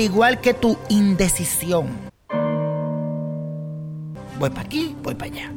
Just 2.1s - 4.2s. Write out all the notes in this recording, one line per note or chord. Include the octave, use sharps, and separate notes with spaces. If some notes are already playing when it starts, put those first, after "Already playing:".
D#3 A#3 B4 C5 D5 C6